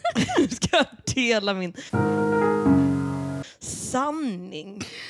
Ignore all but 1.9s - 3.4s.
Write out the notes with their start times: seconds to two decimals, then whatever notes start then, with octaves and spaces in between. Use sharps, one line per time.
1.93 G#2 D#3 A#4
2.17 A#4
2.32 A#4
2.41 G#4
2.65 F#2 C#3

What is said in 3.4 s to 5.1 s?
sanning?